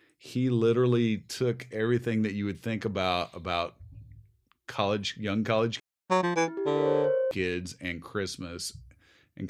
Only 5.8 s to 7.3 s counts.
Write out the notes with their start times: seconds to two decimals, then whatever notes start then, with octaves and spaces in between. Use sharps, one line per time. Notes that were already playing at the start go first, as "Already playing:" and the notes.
6.11 F#3
6.23 F3
6.36 E3
6.48 E4
6.57 G4
6.66 D3 A4
6.76 A#4
6.81 C#5
6.86 C5
7.04 C5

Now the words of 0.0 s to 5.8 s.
he literally took everything that you would think about about college young college